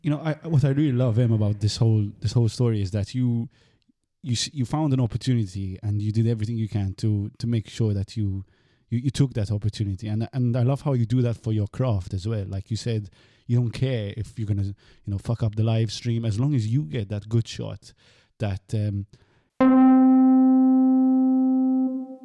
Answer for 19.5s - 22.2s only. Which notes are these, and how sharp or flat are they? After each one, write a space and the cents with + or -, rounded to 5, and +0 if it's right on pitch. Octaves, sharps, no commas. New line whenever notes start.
C4 -10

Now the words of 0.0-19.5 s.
you know, I, what I really love him about this whole this whole story is that you you you found an opportunity and you did everything you can to to make sure that you you, you took that opportunity and and I love how you do that for your craft as well. Like you said, you don't care if you're gonna you know fuck up the live stream as long as you get that good shot that um